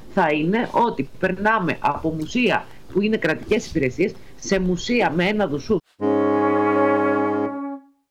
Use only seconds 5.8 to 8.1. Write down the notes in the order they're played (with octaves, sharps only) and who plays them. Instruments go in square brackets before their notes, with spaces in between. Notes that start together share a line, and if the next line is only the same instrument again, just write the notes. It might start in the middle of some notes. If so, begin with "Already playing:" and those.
[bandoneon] G#2 G#3 [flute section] C#4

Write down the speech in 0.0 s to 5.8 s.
θα είναι ότι περνάμε από μουσεία που είναι κρατικές υπηρεσίες σε μουσεία με ένα δουσού